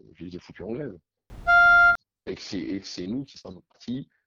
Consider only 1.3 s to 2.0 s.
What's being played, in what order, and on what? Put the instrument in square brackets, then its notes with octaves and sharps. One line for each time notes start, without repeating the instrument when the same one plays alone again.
[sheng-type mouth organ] F5